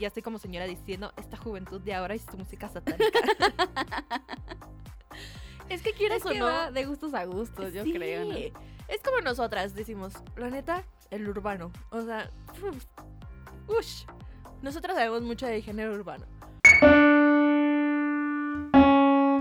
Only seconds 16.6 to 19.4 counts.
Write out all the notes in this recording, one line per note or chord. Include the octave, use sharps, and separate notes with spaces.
C#7
D4
C#4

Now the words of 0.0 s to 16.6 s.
ya estoy como señora diciendo, esta juventud de ahora y su música satánica. Es que quieres Es o que no. va de gustos a gustos, yo Sí. creo, ¿no? Es como nosotras decimos, la neta, el urbano. O sea, uf, ush. Nosotras sabemos mucho del género urbano.